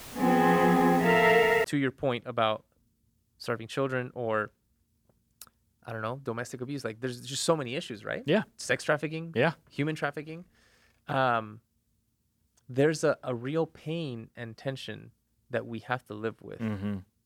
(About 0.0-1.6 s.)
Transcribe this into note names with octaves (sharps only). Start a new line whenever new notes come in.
F3 B3 C4 G#4
A4 A#4 E5 F5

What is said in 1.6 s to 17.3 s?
to your point about starving children or I don't know, domestic abuse, like there's just so many issues, right? Yeah. Sex trafficking, Yeah. human trafficking. Um there's a, a real pain and tension that we have to live with Mm-hmm.